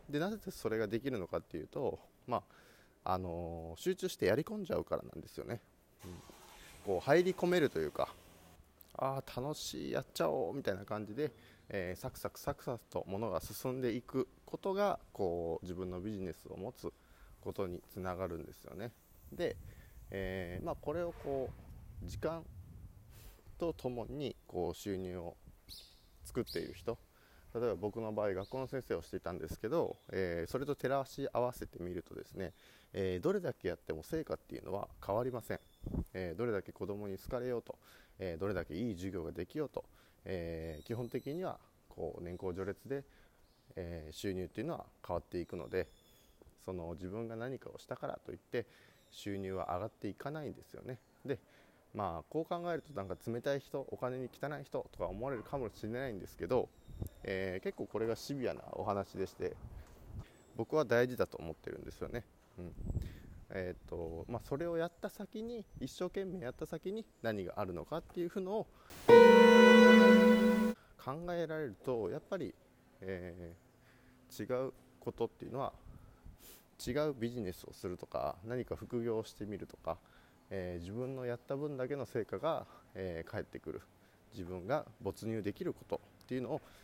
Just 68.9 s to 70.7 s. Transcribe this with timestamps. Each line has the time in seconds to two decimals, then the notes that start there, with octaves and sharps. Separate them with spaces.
69.09 G3 A3 A#4 B4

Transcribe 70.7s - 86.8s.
考えられるとやっぱり、えー違うことっていうのは違うビジネスをするとか何か副業をしてみるとか、えー自分のやった分だけの成果が、えー返ってくる。自分が没入できることっていうのを